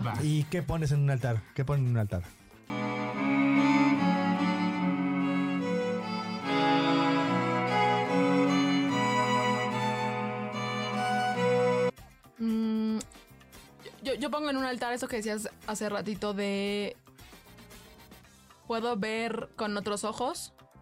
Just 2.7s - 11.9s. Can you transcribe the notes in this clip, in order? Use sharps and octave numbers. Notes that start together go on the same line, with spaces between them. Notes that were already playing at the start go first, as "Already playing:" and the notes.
Already playing: B2 G#3 D4
C#3 G#3
D4
A2 F#3 C#4
D4
C#3 F#3
C#5
A2 F#3 B4
A4
C#3 E3 G#3 G#4
E4
B2 F#3
G#4
C#3 F#3 B4
D5
B2 G#3 B5
B2 G#3 A5
B2 G#3 D5
F#5
B2 F#3 B4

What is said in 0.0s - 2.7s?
Va. ¿Y qué pones en un altar? ¿Qué ponen en un altar?